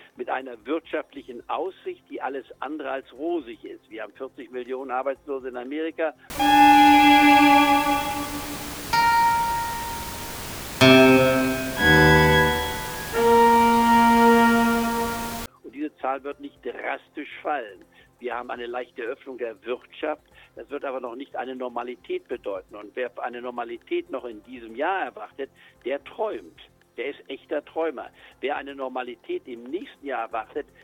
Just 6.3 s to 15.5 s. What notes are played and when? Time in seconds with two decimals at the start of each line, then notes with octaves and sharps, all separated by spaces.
6.40 D4 G#5
8.93 A#4
10.81 C3
11.78 D#2 B4 F#5 A5 G#6
13.15 A#3 A#4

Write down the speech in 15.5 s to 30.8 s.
und diese Zahl wird nicht drastisch fallen. Wir haben eine leichte Öffnung der Wirtschaft. Das wird aber noch nicht eine Normalität bedeuten. Und wer eine Normalität noch in diesem Jahr erwartet, der träumt der ist echter Träumer. Wer eine Normalität im nächsten Jahr erwartet,